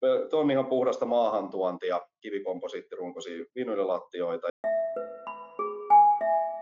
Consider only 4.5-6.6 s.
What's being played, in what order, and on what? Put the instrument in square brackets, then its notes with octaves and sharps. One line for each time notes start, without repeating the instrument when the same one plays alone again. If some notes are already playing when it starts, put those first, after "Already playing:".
[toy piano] E5
B4
B5
G#4
G#5
E5